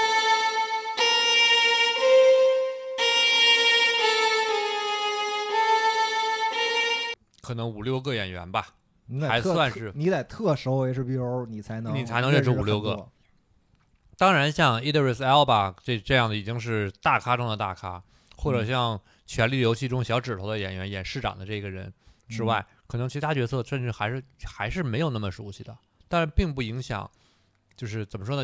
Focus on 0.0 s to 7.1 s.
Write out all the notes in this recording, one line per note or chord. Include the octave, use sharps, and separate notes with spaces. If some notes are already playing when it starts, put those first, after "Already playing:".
Already playing: A4
A#4
C5
A#4
A4
G#4
A4
A#4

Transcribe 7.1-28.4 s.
可能五六个演员吧。还算是你得特熟 HBO，你才能你才能认识识五六个。当然，像 Idris Elba 这这样的已经是大咖中的大咖，或者像《权力游戏》中小指头的演员演市长的这个人之外，可能其他角色甚至还是还是没有那么熟悉的。但是并不影响，就是怎么说呢？